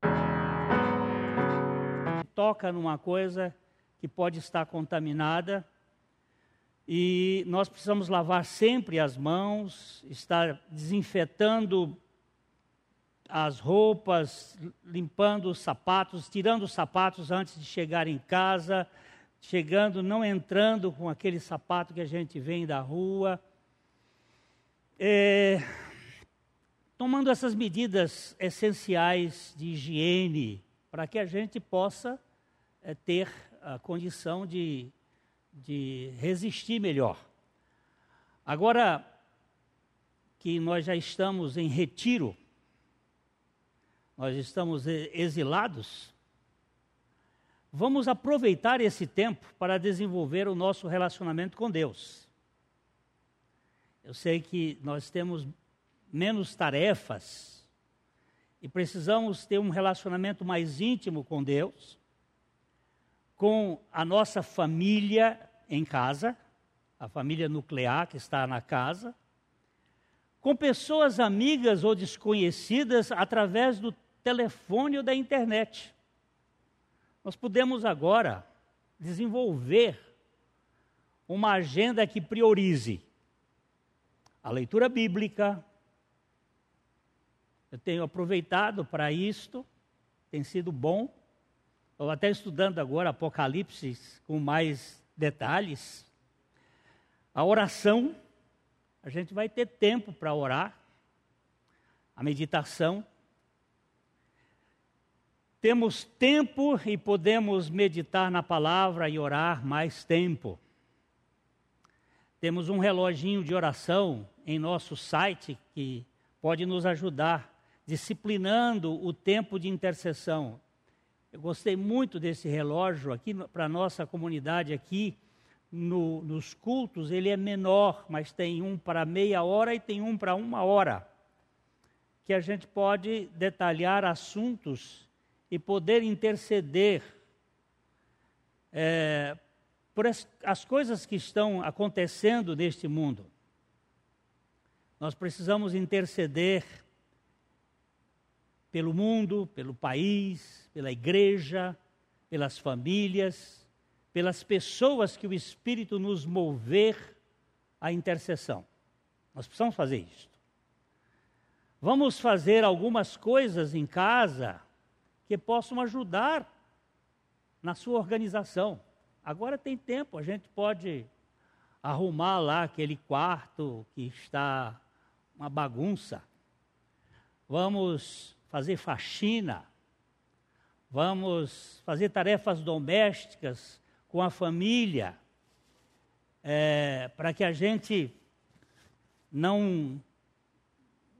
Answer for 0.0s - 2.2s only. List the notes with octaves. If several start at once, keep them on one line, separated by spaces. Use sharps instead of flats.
E1 E2 C#3 G#3
G#2 F#3 B3 F#4
C#3 F#3 B3
E3